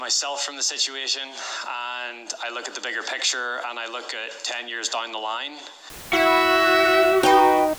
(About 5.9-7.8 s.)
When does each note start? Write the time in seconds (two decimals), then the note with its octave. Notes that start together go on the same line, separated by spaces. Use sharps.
6.13 E4 F#4 E5
7.23 D#4 B4 G5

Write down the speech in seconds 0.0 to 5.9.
myself from the situation and I look at the bigger picture and I look at 10 years down the line,